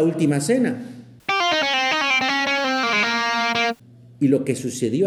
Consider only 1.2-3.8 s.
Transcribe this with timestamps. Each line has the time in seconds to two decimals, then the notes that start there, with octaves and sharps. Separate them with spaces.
1.29 G4
1.40 F4
1.52 D#4
1.63 C#4
1.74 C4
1.91 D#4
2.01 C#4
2.10 C4
2.21 C4
2.28 C#4
2.47 C#4
2.64 C4
2.83 A#3
2.93 G#3
3.03 A#3
3.55 A#3